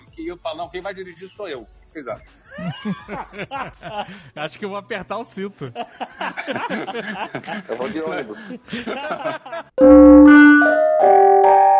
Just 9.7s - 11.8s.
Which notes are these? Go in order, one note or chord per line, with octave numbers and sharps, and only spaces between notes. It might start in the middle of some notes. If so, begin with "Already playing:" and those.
D4 C5
D4
D6 F#6
D#5 F5
G4 D5 F#5 G5
D5 G5 G#5 A#5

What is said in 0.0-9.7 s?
E que eu falo, não, quem vai dirigir sou eu. O que vocês acham? Acho que eu vou apertar o cinto. Eu vou de ônibus.